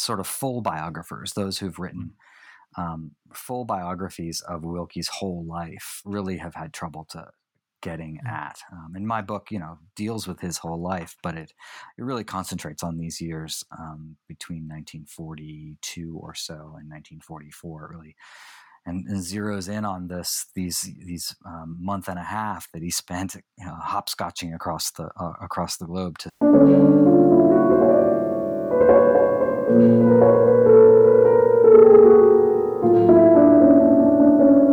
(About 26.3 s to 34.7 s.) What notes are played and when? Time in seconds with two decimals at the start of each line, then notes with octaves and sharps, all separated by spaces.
26.41 D4
26.53 D3 G3 C#4
26.80 D4
27.06 F4
27.31 E4
27.51 F#4
27.71 C5
27.81 C#5
27.91 D5
28.71 B4
28.80 C5
28.89 C#5
29.15 C#5
29.41 C5
29.67 A#2 F3 A3 B4
30.01 B4
30.07 A#4
30.21 C#5
30.34 C5
30.46 B4
30.66 A4
30.85 A#4
31.05 B4
31.25 A#4
31.64 A4
31.74 G#4
31.83 G4
31.92 G#4
32.04 F#4
32.82 A2 F#3 A3 F4
33.09 E4
33.35 D4
33.61 C#4
33.80 D4
34.00 D4
34.20 D4
34.39 C#4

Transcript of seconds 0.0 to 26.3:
sort of full biographers, those who've written. Mm-hmm um, full biographies of Willkie's whole life really have had trouble to getting mm. at. Um, and my book, you know, deals with his whole life, but it it really concentrates on these years um, between 1942 or so and 1944. really. And, and, zeroes in on this these these um, month and a half that he spent you know, hopscotching across the uh, across the globe to